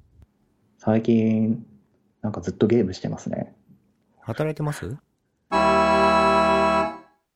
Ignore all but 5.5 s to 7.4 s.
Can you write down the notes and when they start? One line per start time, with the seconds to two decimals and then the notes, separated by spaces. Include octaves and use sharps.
5.52 D#2 G3 E4 G#5 C#6 E6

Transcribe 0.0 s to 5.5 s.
最近、なんかずっとゲームしてますね。働いてます？